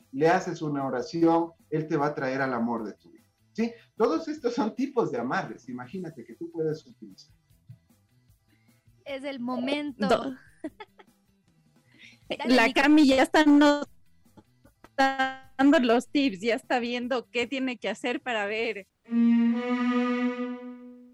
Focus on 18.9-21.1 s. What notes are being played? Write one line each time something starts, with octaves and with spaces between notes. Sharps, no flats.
A#3
B3